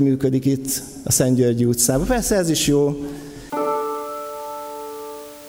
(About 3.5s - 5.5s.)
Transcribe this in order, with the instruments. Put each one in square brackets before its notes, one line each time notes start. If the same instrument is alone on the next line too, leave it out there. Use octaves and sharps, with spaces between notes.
[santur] D4 A4